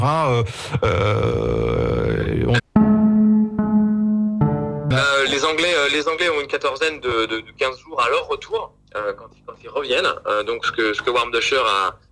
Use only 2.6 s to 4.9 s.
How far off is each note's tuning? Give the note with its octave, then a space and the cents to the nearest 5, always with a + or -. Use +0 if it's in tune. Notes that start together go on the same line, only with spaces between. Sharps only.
A3 -45
G#3 +40
D3 -5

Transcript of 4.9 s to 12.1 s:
ben, les Anglais, les Anglais ont une quatorzaine de, de, de 15 jours à leur retour euh, quand, ils, quand ils reviennent. Euh, donc ce que ce que Warm Dusher a,